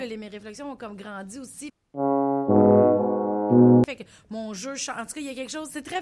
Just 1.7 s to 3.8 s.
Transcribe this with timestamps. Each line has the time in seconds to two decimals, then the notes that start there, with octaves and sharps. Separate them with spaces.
1.97 C#3
2.48 G#2 B2
2.99 G#2
3.50 B2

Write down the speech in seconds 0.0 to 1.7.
là, les, mes réflexions ont comme aussi.